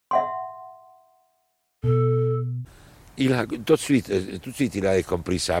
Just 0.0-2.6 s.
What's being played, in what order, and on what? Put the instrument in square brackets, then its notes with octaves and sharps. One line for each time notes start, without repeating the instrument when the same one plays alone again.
[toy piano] E5 F#5 C6
[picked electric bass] B2 [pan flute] A4